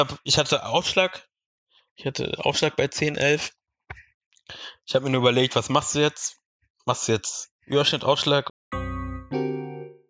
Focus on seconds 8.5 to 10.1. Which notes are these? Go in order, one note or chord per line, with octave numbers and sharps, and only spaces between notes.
B1 F#2 C4 C#6 D#6 B6
D3 C4 F#4 G4 A#4